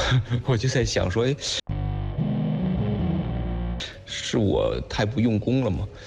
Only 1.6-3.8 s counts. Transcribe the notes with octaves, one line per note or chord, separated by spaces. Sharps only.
G1
C3 D#3 G#3 B3
C#2 F#3
C2 A2 F3 G#3
E2 D#3 E3 F#3
A#1